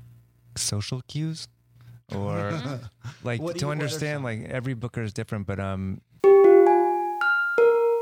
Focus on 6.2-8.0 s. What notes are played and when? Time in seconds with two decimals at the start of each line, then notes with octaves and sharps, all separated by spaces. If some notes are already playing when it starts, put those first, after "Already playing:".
6.24 G4
6.44 F4
6.67 G#5
7.21 F6
7.58 A#4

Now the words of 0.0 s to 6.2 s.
social cues or like What do to you- what are understand some? like every booker is different but um